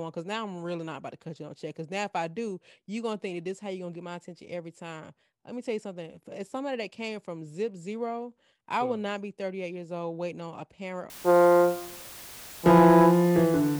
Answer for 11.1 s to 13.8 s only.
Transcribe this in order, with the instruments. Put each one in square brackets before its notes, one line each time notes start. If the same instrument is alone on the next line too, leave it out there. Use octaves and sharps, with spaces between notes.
[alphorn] F3
[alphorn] E3 [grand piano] F3
[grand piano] E3
D3